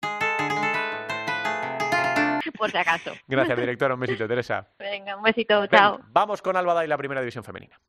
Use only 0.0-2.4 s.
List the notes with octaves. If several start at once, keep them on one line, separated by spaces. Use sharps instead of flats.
G#3 G#4
G#3 A4
D3 G#4
G#4
G#3
A4
A3 B4
A2
A2 C5
F3 B4
A3 G#4
C3
C3 G#4
F4
C3
F4
A3 D4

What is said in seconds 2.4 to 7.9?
Por si acaso. Gracias, directora. Un besito, Teresa. Venga, un besito, Ven, chao. vamos con Albada y la primera división femenina.